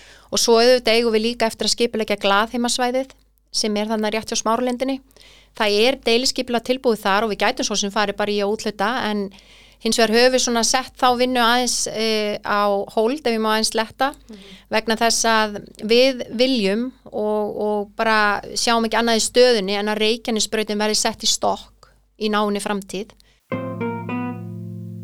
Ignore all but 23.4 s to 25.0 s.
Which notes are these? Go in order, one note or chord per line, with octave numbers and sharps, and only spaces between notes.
A2 F3 C4 C5
A#3 A#4
B3 B4